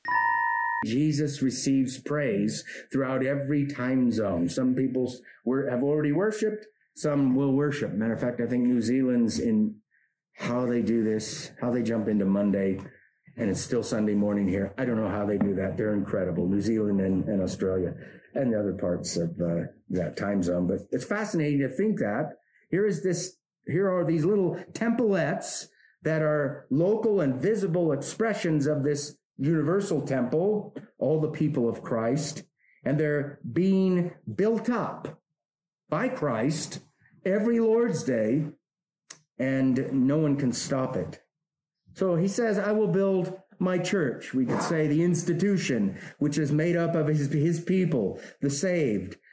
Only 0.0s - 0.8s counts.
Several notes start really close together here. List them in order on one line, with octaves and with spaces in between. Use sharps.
A#6 B5 A6 A#5